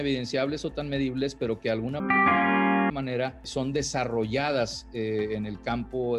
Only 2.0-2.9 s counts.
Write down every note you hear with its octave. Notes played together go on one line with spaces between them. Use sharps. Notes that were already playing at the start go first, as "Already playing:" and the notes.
Already playing: G3 C4
G4
G3 A#3 C#4 F4